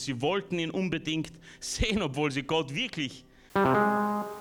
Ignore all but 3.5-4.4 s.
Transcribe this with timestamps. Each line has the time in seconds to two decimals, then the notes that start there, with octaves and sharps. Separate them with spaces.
3.56 G3
3.65 C3
3.74 G#3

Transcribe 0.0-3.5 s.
Sie wollten ihn unbedingt sehen, obwohl sie Gott wirklich